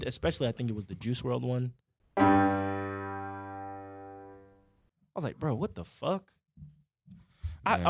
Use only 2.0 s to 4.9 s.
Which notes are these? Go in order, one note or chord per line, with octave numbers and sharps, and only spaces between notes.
G2 G3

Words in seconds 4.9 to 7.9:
I was like, bro, what the fuck? I, Yeah.